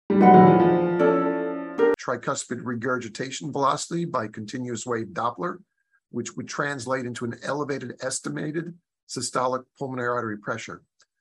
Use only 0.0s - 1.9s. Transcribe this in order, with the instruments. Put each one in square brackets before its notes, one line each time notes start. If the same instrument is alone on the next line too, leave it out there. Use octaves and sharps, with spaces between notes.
[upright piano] G3
[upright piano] F#3 G#3 [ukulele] B4 D5 F#5 B5
[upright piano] E3 F#3
F3
F3
[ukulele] C#4 E4 A4 D5
D4 G4 A#4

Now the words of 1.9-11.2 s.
tricuspid regurgitation velocity by continuous wave Doppler, which would translate into an elevated estimated systolic pulmonary artery pressure.